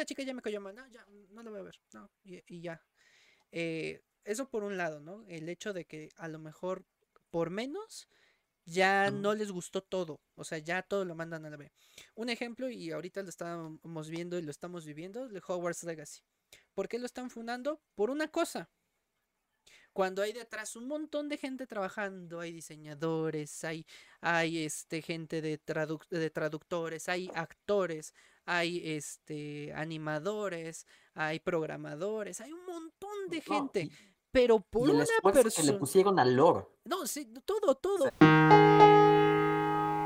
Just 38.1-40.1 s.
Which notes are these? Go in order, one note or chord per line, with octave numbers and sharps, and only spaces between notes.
D#3
G#4
G#4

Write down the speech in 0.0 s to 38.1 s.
chica ya me cayó mal, no, ya, no la voy a ver, no, y, y ya. Eh, eso por un lado, ¿no? El hecho de que a lo mejor por menos ya no les gustó todo, o sea, ya todo lo mandan a la B. Un ejemplo, y ahorita lo estábamos viendo y lo estamos viviendo, el Hogwarts Legacy. ¿Por qué lo están fundando? Por una cosa. Cuando hay detrás un montón de gente trabajando, hay diseñadores, hay, hay este, gente de, traduc- de traductores, hay actores, hay este, animadores, hay programadores, hay un montón de No, gente. y, Pero por y el una esfuerzo que le persona. pusieron al lore. No, sí, todo, todo.